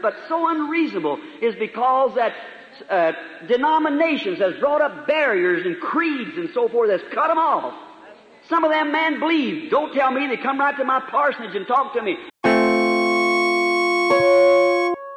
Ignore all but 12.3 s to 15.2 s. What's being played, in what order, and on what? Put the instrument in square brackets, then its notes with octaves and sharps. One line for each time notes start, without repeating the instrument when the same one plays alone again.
[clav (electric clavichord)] A3 C4 G#5 [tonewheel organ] F4 [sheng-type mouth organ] C#6
[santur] C#5